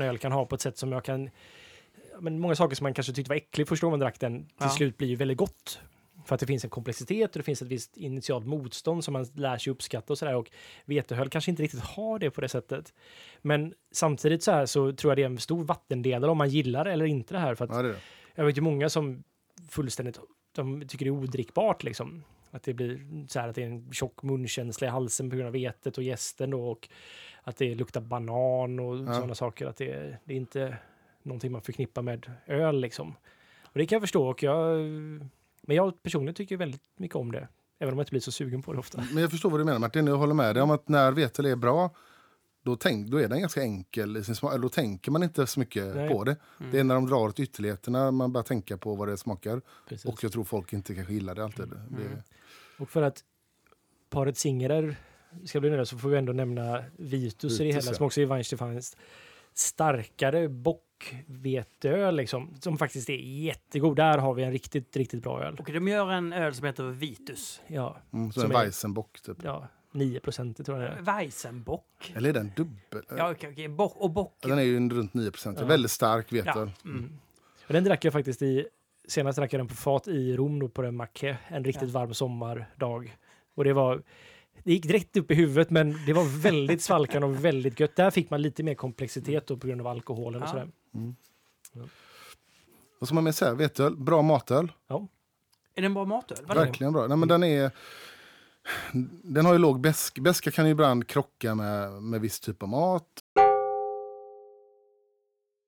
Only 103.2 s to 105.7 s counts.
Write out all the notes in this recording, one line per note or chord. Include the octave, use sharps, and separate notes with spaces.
G#4 C5 G5 D6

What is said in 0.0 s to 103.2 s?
öl kan ha på ett sätt som jag kan... Men många saker som man kanske tyckte var äckligt första gången man drack den, till Ja. slut blir ju väldigt gott. För att det finns en komplexitet och det finns ett visst initialt motstånd som man lär sig uppskatta och sådär. Och veteöl kanske inte riktigt har det på det sättet. Men samtidigt så här så tror jag det är en stor vattendelare om man gillar eller inte det här. För att Ja, det det. jag vet ju många som fullständigt de tycker det är odrickbart liksom. Att det blir så här att det är en tjock munkänsla i halsen på grund av vetet och jästen då och att det luktar banan och Ja. sådana saker. Att det, det är inte någonting man förknippar med öl liksom. Och det kan jag förstå och jag... Men jag personligen tycker väldigt mycket om det. Även om jag inte blir så sugen på det ofta. Men jag förstår vad du menar Martin, jag håller med dig om att när vetel är bra då, tänk, då är den ganska enkel i sin smak. Då tänker man inte så mycket Nej. på det. Det är när de drar åt ytterligheterna man börjar tänka på vad det smakar. Precis. Och jag tror folk inte kanske gillar det alltid. Det, Och för att paret Singerer ska bli nöjda så får vi ändå nämna Vitus, i det Vitus, hela, ja. som också är Weinstefans starkare bockveteöl liksom, som faktiskt är jättegod. Där har vi en riktigt, riktigt bra öl. Och de gör en öl som heter Vitus. Ja, mm, så Som en är- Weissenbock typ. ja 9 procent tror jag det är. Weissenbock. Eller är den dubbel? Ja, okej, okej. Bock, och bock. Den är ju en runt 9 procent. Ja. Väldigt stark vetel. Ja. Mm. Och den drack jag faktiskt i, senast drack jag den på fat i Rom då på en macke, en riktigt varm sommardag. Och det var, det gick direkt upp i huvudet men det var väldigt svalkande och väldigt gött. Där fick man lite mer komplexitet då på grund av alkoholen och Ja. sådär. Vad ska man mer säga? Vetöl, bra matöl. Ja. Är det en bra matöl? Verkligen bra. Nej, men den är... Den har ju låg besk. Beska kan ju ibland krocka med, med viss typ av mat.